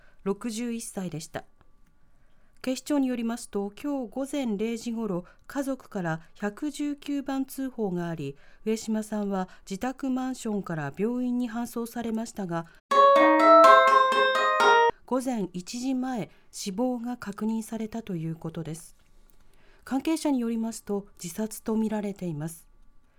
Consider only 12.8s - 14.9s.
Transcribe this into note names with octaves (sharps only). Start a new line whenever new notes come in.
C#5
D#4
E5
C5
C5
C5
D#5
A#4